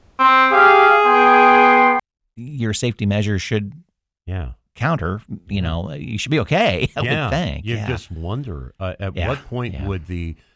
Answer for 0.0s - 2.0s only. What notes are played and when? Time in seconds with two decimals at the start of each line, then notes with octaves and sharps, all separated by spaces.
0.19 C4
0.52 G4 G#4 F5
1.05 B3 G5 C6